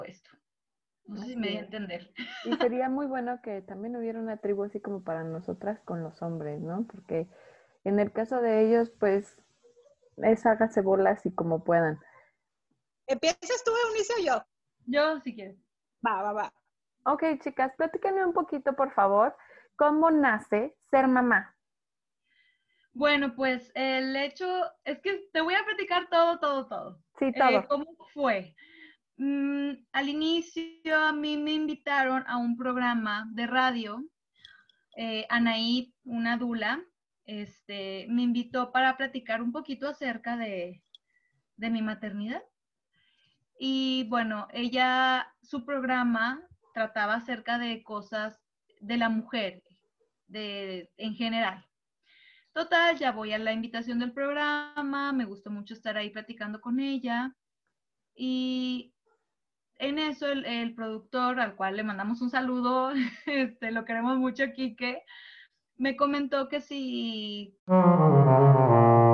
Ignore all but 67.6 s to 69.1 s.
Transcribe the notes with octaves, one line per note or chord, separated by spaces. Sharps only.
F#3
F3
D#3
C#3
C3
C#3
C3
A#2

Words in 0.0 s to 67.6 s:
esto. No sé si me di a entender. Y sería muy bueno que también hubiera una tribu así como para nosotras con los hombres, ¿no? Porque en el caso de ellos, pues, es hágase bolas y como puedan. ¿Empiezas tú, Eunice, o yo? Yo, si quieres. Va, va, va. Ok, chicas, platíquenme un poquito, por favor, cómo nace ser mamá. Bueno, pues el hecho es que te voy a platicar todo, todo, todo. Sí, Eh, todo. ¿Cómo fue? Mm, al inicio a mí me invitaron a un programa de radio. Eh, Anaí, una dula, este, me invitó para platicar un poquito acerca de, de mi maternidad. Y bueno, ella, su programa trataba acerca de cosas de la mujer, de, en general. Total, ya voy a la invitación del programa, me gustó mucho estar ahí platicando con ella. Y en eso el, productor, al cual le mandamos un saludo, este, lo queremos mucho, Quique, me comentó que si